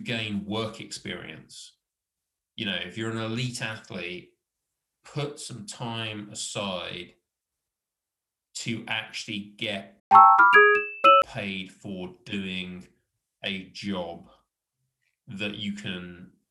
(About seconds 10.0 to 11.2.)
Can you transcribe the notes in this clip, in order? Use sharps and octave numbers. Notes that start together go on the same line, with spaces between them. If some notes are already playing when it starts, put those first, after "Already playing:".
G5 A5 A#5 C#6 E6
B5 D6 F6
G#4 D#6 G#6 D7 F7
E7
C#5 E6 D#7 E7 F#7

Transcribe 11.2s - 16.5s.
paid for doing a job that you can